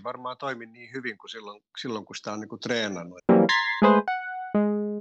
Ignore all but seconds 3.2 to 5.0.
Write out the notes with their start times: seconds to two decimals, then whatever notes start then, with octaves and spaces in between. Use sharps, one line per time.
3.29 E3 F#3 G3 A#3 C4 C#4
3.49 A#5 C6 G#6 A6 B6 C7
3.82 G#3 A3 G#4 B4 C5
4.08 F#5
4.54 G#3